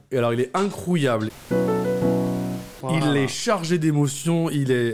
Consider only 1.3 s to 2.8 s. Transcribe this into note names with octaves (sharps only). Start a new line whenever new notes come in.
B2 F#3 C#4 E4 B4
A4
B4
B2 F#3 C#4 E4 B4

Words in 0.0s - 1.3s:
Et alors, il est incroyable.